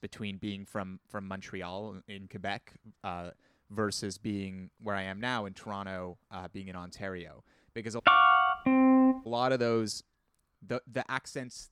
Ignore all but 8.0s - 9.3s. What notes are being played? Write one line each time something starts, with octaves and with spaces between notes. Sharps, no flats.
F5 F#5 C#6 D6
C4